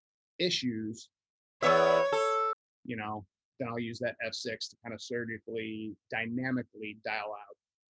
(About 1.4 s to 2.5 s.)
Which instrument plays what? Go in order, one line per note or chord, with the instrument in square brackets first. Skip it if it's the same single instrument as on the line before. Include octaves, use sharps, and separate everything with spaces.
[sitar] E2 B3 E5 [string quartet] C#5
[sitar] A4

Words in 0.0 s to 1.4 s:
issues,